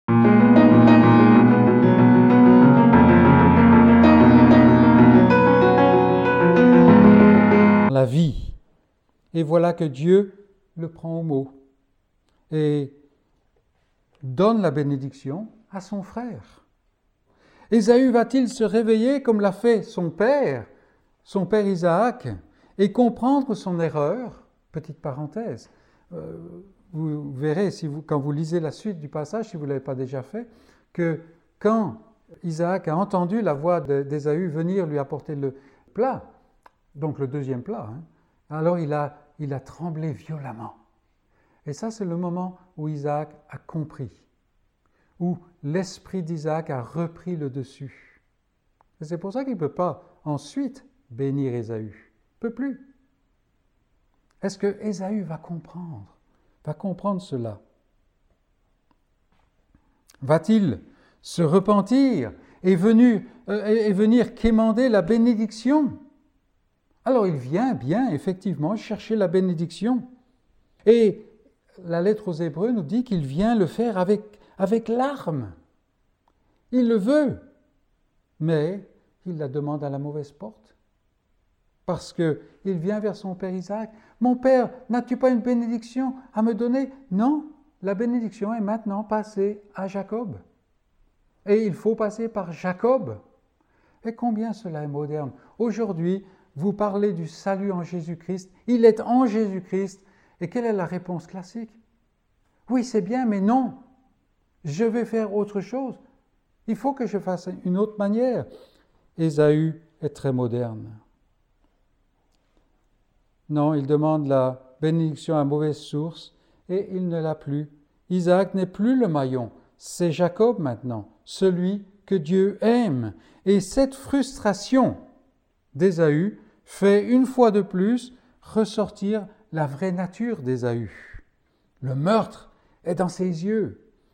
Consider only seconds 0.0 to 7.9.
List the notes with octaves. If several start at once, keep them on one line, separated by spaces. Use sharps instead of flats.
A#2
G#3
B3
D#4
A#2
D#4
A#2
G#3
B2
B3
B2
F#3
B2
F#3
B3
F#3
C#3
A#3
F2
F3
C#3
F2
A#3
F2
A#3
D#4
B2
A#3
D#4
B2
A#3
B2
F#3
B4
C#4
F#4
C#4
F#3
F#3
B4
F3
B3
F3
G#2
G#3
G#3
G#3
G#3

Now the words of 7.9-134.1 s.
la vie. Et voilà que Dieu le prend au mot et donne la bénédiction à son frère. Ésaü va-t-il se réveiller comme l'a fait son père, son père Isaac, et comprendre son erreur? Petite parenthèse. Euh, vous verrez, quand vous lisez la suite du passage, si vous ne l'avez pas déjà fait, que quand Isaac a entendu la voix d'Ésaü venir lui apporter le plat, donc le deuxième plat, hein, alors il a tremblé violemment. Et ça, c'est le moment où Isaac a compris où l'esprit d'Isaac a repris le dessus. C'est pour ça qu'il ne peut pas ensuite bénir Ésaü. Il ne peut plus. Est-ce que Ésaü va comprendre Va comprendre cela? Va-t-il se repentir euh, et venir quémander la bénédiction? Alors il vient bien, effectivement, chercher la bénédiction. Et la lettre aux Hébreux nous dit qu'il vient le faire avec avec l'arme. Il le veut, mais il la demande à la mauvaise porte. Parce qu'il vient vers son père Isaac. Mon père, n'as-tu pas une bénédiction à me donner? Non, la bénédiction est maintenant passée à Jacob. Et il faut passer par Jacob. Et combien cela est moderne. Aujourd'hui, vous parlez du salut en Jésus-Christ. Il est en Jésus-Christ. Et quelle est la réponse classique? Oui, c'est bien, mais non. Je vais faire autre chose. Il faut que je fasse une autre manière. Ésaü est très moderne. Non, il demande la bénédiction à mauvaise source et il ne l'a plus. Isaac n'est plus le maillon, c'est Jacob maintenant, celui que Dieu aime. Et cette frustration d'Ésaü fait une fois de plus ressortir la vraie nature d'Ésaü. Le meurtre est dans ses yeux